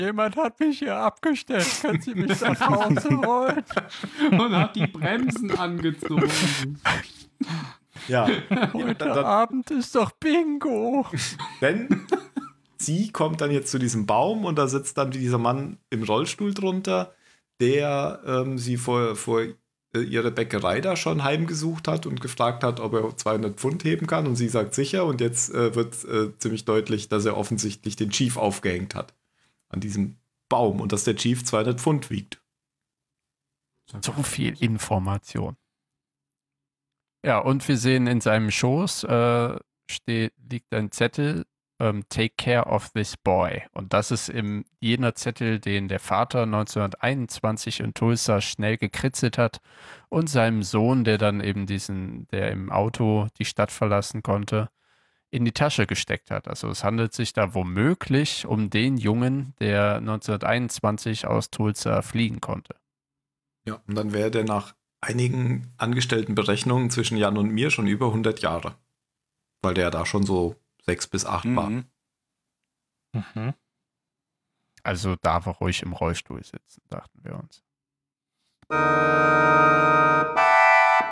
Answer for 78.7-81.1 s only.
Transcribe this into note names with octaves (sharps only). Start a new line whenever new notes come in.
E2 D3 D#4 A#4 D#6
E5 F#5 G5 A5 B5 D6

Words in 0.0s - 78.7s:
Jemand hat mich hier abgestellt. Können Sie mich nach Hause holen? und hat die Bremsen angezogen. Ja. Heute dann- dann- Abend ist doch Bingo. Denn sie kommt dann jetzt zu diesem Baum und da sitzt dann dieser Mann im Rollstuhl drunter, der ähm, sie vor, vor ihre Bäckerei da schon heimgesucht hat und gefragt hat, ob er 200 Pfund heben kann. Und sie sagt sicher. Und jetzt äh, wird äh, ziemlich deutlich, dass er offensichtlich den Chief aufgehängt hat an diesem Baum und dass der Chief 200 Pfund wiegt. So viel Information. Ja, und wir sehen in seinem Schoß äh, steht, liegt ein Zettel, ähm, Take care of this boy. Und das ist im, jener Zettel, den der Vater 1921 in Tulsa schnell gekritzelt hat und seinem Sohn, der dann eben diesen, der im Auto die Stadt verlassen konnte, in die Tasche gesteckt hat. Also es handelt sich da womöglich um den Jungen, der 1921 aus Tulsa fliehen konnte. Ja, und dann wäre der nach einigen angestellten Berechnungen zwischen Jan und mir schon über 100 Jahre. Weil der da schon so sechs bis acht. Mhm. Mhm. Also darf er ruhig im Rollstuhl sitzen, dachten wir uns.